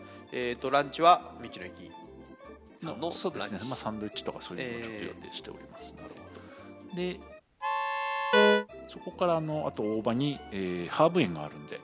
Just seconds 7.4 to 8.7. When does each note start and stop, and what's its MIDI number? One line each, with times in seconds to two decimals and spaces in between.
7.63 8.59 73
7.63 8.59 81
7.63 8.59 84
8.33 8.56 56
8.33 8.57 71